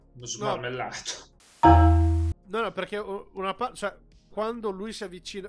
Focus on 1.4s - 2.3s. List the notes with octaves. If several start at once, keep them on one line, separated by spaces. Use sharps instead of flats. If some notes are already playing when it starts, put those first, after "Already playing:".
E2 E4 F5 A#5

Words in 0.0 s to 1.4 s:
smarmellato.